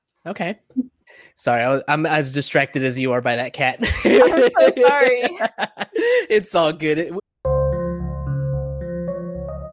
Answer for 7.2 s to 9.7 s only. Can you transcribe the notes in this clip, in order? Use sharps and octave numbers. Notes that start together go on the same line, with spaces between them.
C#2 C5
F3
C#2
C#3
C#2
F3
F3 C#5
C#2
D#5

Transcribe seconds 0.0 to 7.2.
Okay Sorry, I was, I'm as distracted as you are by that cat. I'm so sorry. it's all good.